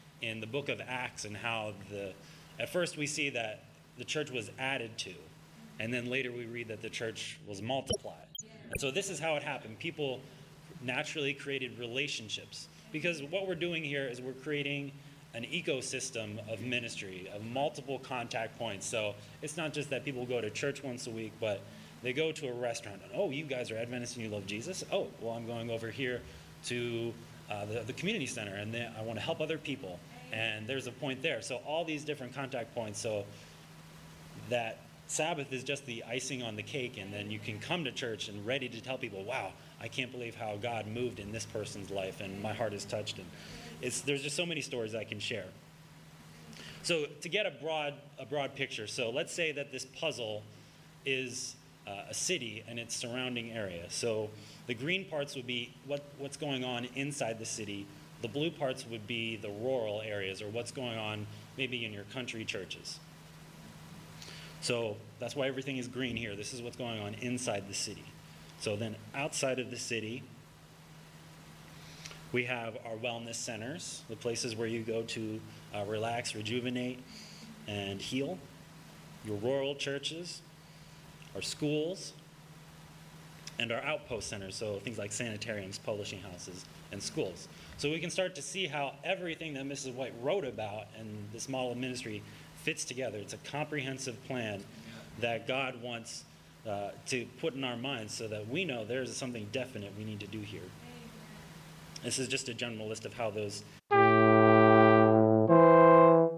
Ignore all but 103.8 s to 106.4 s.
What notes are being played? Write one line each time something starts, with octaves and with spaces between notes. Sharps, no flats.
A2 G4
E3 C5